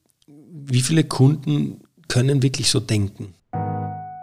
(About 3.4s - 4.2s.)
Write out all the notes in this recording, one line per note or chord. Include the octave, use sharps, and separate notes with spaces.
G#2 D#3 G#3 B3 F#5